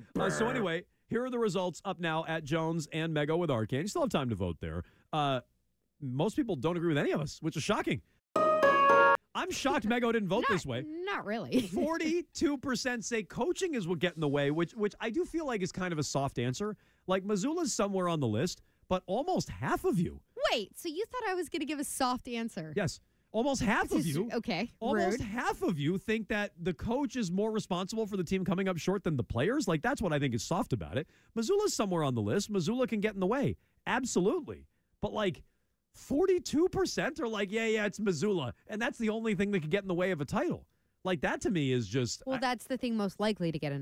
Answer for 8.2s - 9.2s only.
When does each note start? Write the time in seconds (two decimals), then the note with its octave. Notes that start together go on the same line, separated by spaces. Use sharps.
8.36 D#5
8.63 C#5
8.89 A#4